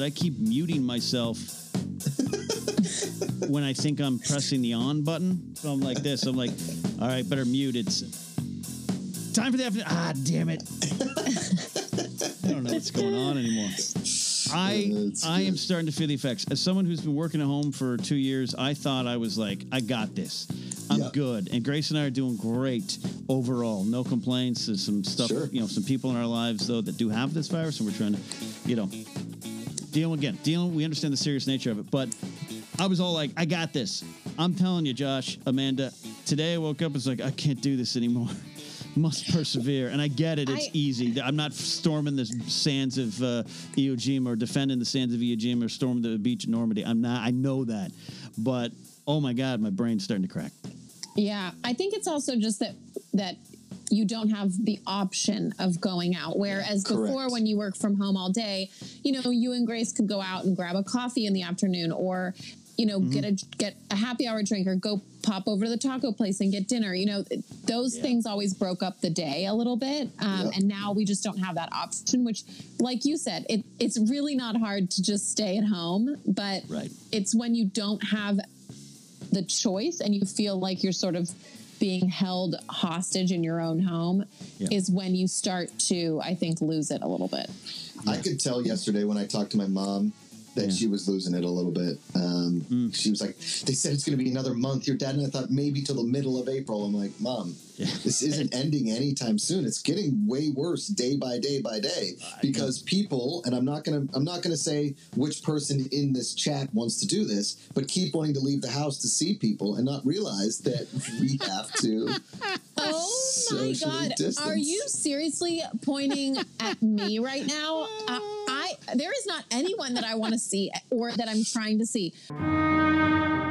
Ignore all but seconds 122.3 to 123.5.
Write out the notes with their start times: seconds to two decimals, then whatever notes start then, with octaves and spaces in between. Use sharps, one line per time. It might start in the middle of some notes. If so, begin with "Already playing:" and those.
Already playing: D3 C4
122.40 F2 D#4
122.71 G3
123.03 F2
123.34 C3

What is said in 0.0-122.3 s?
I keep muting myself when I think I'm pressing the on button. So I'm like this. I'm like, all right, better mute. It's time for the afternoon. Ah, damn it. I don't know what's going on anymore. I I am starting to feel the effects. As someone who's been working at home for two years, I thought I was like, I got this. I'm Yeah. good. And Grace and I are doing great overall. No complaints. There's some stuff, Sure. you know, some people in our lives though that do have this virus, and we're trying to, you know, deal again. Dealing. We understand the serious nature of it, but I was all like, I got this. I'm telling you, Josh, Amanda. Today I woke up. and It's like I can't do this anymore. must persevere. And I get it; it's I- easy. I'm not storming the sands of uh, Iwo Jima or defending the sands of Iwo Jima or storming the beach at Normandy. I'm not. I know that, but oh my god, my brain's starting to crack. Yeah, I think it's also just that that you don't have the option of going out. Whereas correct. before, when you work from home all day, you know, you and Grace could go out and grab a coffee in the afternoon, or you know, get a get a happy hour drink, or go pop over to the taco place and get dinner. You know, those Yeah. things always broke up the day a little bit, um, Yeah. and now we just don't have that option. Which, like you said, it, it's really not hard to just stay at home, but Right. it's when you don't have the choice and you feel like you're sort of being held hostage in your own home Yeah. is when you start to i think lose it a little bit I could tell yesterday when I talked to my mom that Yeah. she was losing it a little bit. Um, Mm. She was like, "They said it's going to be another month." Your dad and I thought maybe till the middle of April. I'm like, "Mom, Yeah. this isn't ending anytime soon. It's getting way worse day by day by day because people, and I'm not gonna, I'm not gonna say which person in this chat wants to do this, but keep wanting to leave the house to see people and not realize that we have to. oh my god distance. are you seriously pointing at me right now uh, i there is not anyone that i want to see or that i'm trying to see